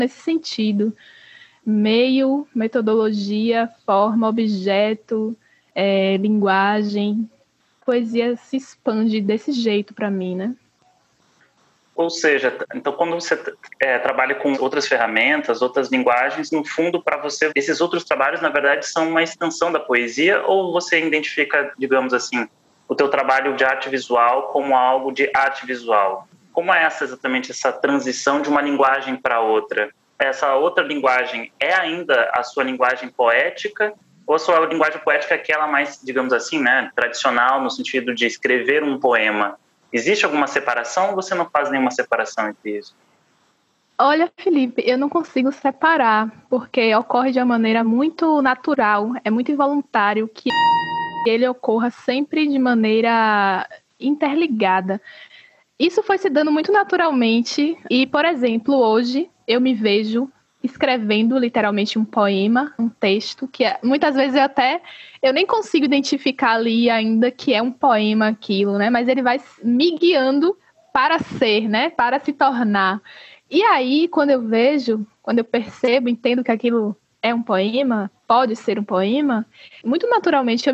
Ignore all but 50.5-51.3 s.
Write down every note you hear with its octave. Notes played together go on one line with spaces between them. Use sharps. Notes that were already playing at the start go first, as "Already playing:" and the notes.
Already playing: A#5